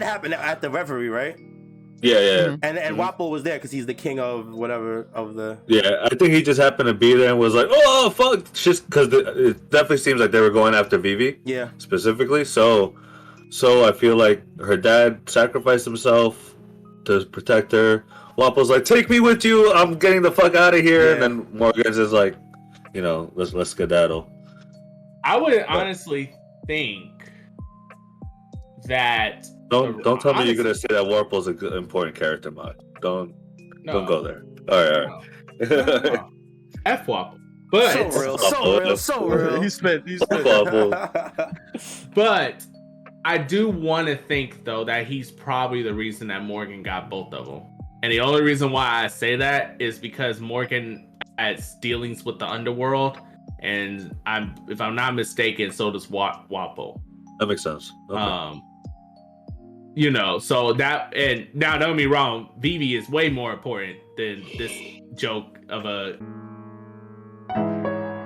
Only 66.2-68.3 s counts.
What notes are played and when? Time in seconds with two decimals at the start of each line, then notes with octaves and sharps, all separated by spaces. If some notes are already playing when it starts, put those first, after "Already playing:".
Already playing: A2 G#3
67.49 F#5
67.55 G#2 E3 G#3 E5
67.85 C#5